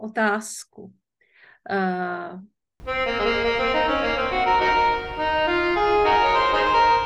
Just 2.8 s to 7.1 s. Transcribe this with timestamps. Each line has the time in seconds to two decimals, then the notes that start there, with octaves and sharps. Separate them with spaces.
2.87 C4
3.06 A#3
3.19 G#3
3.26 A#3
3.44 A#3
3.59 C4
3.74 D#4
3.88 C#4
4.03 A#3
4.17 C4
4.32 F#4
4.46 A#4
4.61 D#4 F#4 A#4
5.19 D#4
5.47 F4
5.76 G#4
6.05 D#4 F#4 A#4
6.23 C#5
6.34 C5
6.54 D#4 G#4 C5
6.74 A#4